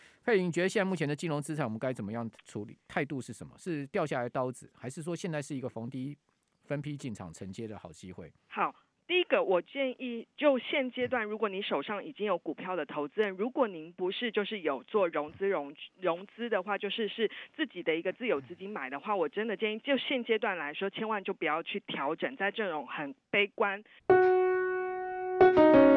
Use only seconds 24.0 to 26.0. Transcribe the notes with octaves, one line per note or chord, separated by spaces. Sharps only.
F#4
F#4
D#4
C#4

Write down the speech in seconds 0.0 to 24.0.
佩玲，觉得现在目前的金融资产我们该怎么样处理？态度是什么？是掉下来刀子，还是说现在是一个逢低分批进场承接的好机会？好。第一个，我建议就现阶段，如果你手上已经有股票的投资人，如果您不是就是有做融资融融资的话，就是是自己的一个自有资金买的话，我真的建议就现阶段来说，千万就不要去调整，在这种很悲观